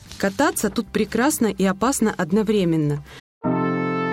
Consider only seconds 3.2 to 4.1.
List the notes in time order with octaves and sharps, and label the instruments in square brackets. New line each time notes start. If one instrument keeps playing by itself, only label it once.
[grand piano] C3 F3 C4 D#4 [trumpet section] A4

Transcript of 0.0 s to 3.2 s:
Кататься тут прекрасно и опасно одновременно.